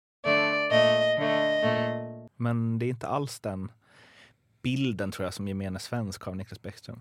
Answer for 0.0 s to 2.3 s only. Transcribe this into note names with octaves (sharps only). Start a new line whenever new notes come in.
D3 A3 D5
A#2 A3 D#5
D3 A3 D#5
A#2 A3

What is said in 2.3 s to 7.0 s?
Men det är inte alls den bilden tror jag som gemene svensk av Niklas Bäckström.